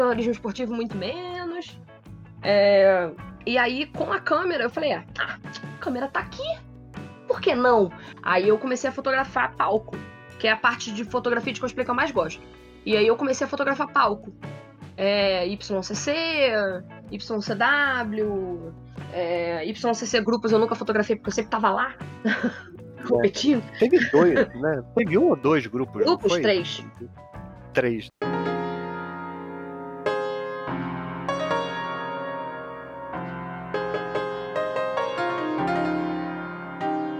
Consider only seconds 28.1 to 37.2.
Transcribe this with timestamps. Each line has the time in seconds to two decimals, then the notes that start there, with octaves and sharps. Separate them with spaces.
28.22 F2 C#3 F3 G#4
28.33 A#4
28.45 F4 G#4
30.06 G#4 C5
30.67 C#2 C3 F3
31.29 C#5
31.39 D#5
31.51 A#4 C#5
33.13 C2 C3 F3
33.74 G#4 C5
33.94 G#4 C5
34.15 G#4 C5
34.56 C5 D#5
34.76 C5 D#5
34.97 A#4 C#5
35.18 F4
35.30 F4
35.38 D#4
35.58 C#2 C#3 F3 G4
35.67 F4
35.76 D#4
35.85 F4
36.81 D#4 G4